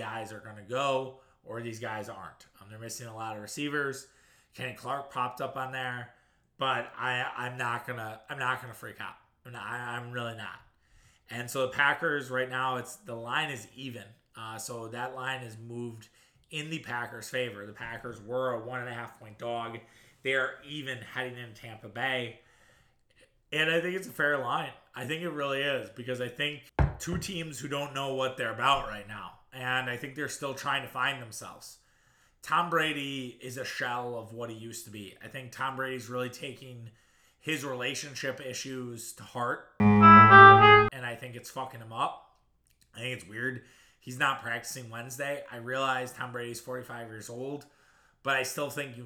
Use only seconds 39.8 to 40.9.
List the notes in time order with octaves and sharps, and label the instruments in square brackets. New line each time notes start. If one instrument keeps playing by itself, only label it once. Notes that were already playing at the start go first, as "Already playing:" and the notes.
Already playing: [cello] G#2
[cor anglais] E4
[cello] A2
[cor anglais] G4
G#4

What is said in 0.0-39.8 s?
guys are going to go or these guys aren't. Um, they're missing a lot of receivers. Kenny Clark popped up on there, but I I'm not gonna I'm not gonna freak out. I'm, not, I, am really not. And so the Packers right now it's the line is even. Uh, so that line is moved in the Packers' favor. The Packers were a one and a half point dog. They're even heading into Tampa Bay. And I think it's a fair line. I think it really is because I think two teams who don't know what they're about right now. And I think they're still trying to find themselves. Tom Brady is a shell of what he used to be. I think Tom Brady's really taking his relationship issues to heart,